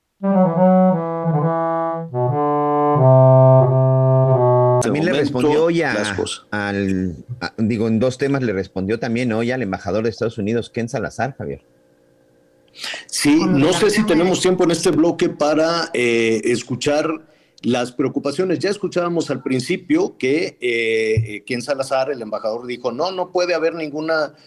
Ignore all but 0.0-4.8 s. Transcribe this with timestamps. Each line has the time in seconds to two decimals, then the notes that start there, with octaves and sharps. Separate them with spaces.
0.23 G3
0.33 F#3
0.44 E3
0.56 F#3
0.91 E3
1.26 E3
1.32 D3
1.40 E3
2.11 B2
2.28 D3
2.96 C3
3.62 B2
3.66 C3
4.26 C3
4.34 B2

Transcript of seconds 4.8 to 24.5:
también momento le respondió hoy al, digo, en dos temas le respondió también hoy al embajador de Estados Unidos, Ken Salazar, Javier. Sí, no sé si tenemos tiempo en este bloque para eh, escuchar las preocupaciones. Ya escuchábamos al principio que eh, Salazar, el embajador, dijo, no, no puede haber ninguna